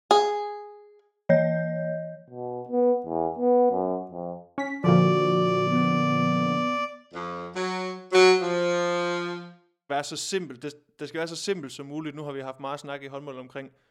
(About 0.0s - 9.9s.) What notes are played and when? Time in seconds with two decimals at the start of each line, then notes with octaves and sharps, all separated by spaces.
0.11 G#4
1.29 E3 C#5 D#5 G6
2.30 B2
2.69 B3
3.05 E2
3.39 B3
3.72 F#2
4.11 F2
4.58 C#4 B6
4.84 A#2 D3 F3 F#4 D5
5.69 B3
7.12 F2
7.54 F#3
8.11 F#3
8.40 F3